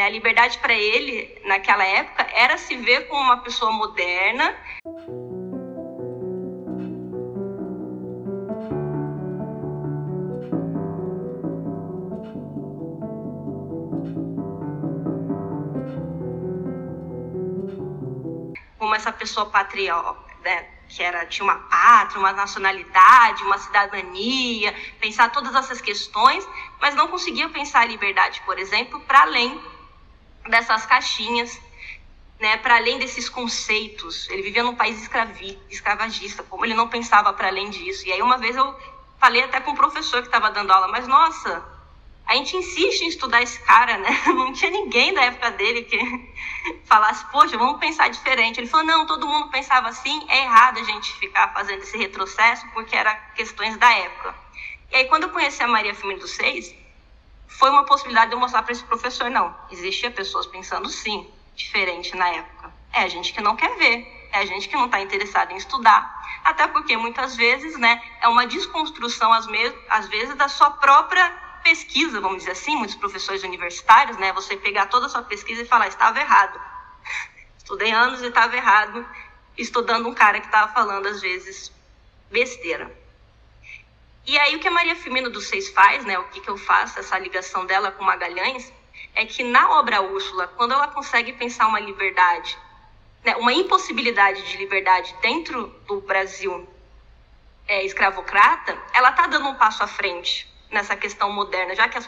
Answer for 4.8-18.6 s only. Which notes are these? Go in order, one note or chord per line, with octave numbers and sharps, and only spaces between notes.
E4
B2
F#3
C4
E4
B2
F#3
C4
B1
B1
B2
G3
B1
B1
B2
G3
A3
D2
D3
F#3
A3
D2
D3
F#3
B3
A1
G2
F#3
B3
A1
G2
F#3
A3
G1
G2
E3
A3
G1
G2
E3
A1
A1
G2
D3
A1
A1
G2
D3
C4
E2
B2
F#3
C4
E2
B2
F#3
G3
D2
C3
E3